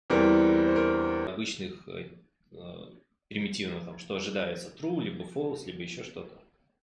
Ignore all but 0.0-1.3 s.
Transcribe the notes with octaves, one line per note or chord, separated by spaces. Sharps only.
E2 E3 G3 C4 A#4
C5
A#4